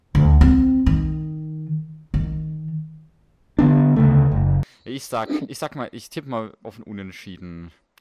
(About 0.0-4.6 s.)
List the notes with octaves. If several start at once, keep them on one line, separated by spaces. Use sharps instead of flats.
D2
C4
D#3
D#3
D3 B3 D4
D2 C#3 A3
F#1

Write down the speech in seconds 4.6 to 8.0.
Ich sag, ich sag mal, ich tippe mal auf ein Unentschieden